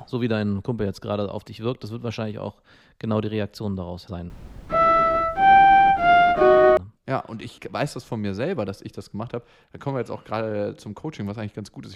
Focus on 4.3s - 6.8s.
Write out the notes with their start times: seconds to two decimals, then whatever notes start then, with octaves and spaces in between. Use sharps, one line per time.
4.73 E5
5.39 G5
6.00 F5
6.38 F#4 D#5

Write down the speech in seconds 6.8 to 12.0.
Ne? Ja, und ich weiß das von mir selber, dass ich das gemacht habe. Da kommen wir jetzt auch gerade zum Coaching, was eigentlich ganz gut ist.